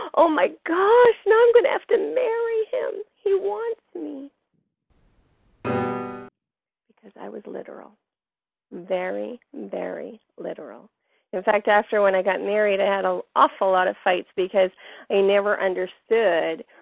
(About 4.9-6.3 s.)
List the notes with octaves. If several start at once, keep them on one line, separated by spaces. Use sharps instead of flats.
B2 G3 B3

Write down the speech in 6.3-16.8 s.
Because i was literal. Very very literal. In fact after when i got married i had an awful lot of fights because i never understood